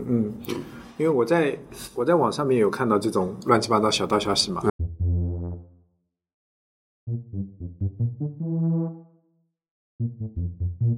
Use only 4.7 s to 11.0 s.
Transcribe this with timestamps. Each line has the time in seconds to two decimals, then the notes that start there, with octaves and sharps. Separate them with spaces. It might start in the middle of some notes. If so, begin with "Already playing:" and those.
4.79 E2
5.00 F2
7.07 A#2
7.33 G2
7.60 F2
7.81 G2
7.99 A#2
8.20 D3
8.40 E3
10.00 A#2
10.20 A2
10.36 E2
10.40 F2
10.60 F2
10.81 A#2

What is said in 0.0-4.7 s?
嗯，因为我在我在网上面有看到这种乱七八糟小道消息嘛。